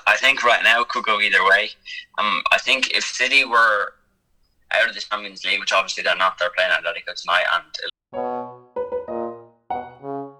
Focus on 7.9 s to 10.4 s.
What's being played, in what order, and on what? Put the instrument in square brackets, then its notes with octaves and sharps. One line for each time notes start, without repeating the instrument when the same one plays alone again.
[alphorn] B2 [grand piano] C#5
[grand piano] B4
B4
[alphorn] A#2 [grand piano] D#5
[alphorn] B2 [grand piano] F#5
[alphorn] C#3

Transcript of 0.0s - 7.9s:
I think right now it could go either way. Um, I think if City were out of the Champions League, which obviously they're not, they're playing Atletico tonight, and it